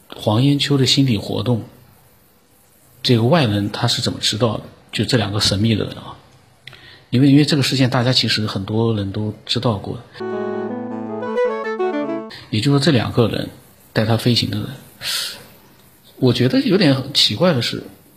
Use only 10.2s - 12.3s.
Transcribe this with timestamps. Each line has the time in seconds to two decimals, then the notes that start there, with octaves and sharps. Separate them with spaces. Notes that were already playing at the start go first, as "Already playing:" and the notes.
Already playing: A2 F#4
10.31 G#3
10.50 A2
10.68 B3
10.87 A2
11.07 A3 G#4
11.21 A3 B4
11.36 B4
11.44 A3 C#5
11.63 A3 A4
11.78 A3 F#4
11.92 D4
12.01 C#3
12.06 E4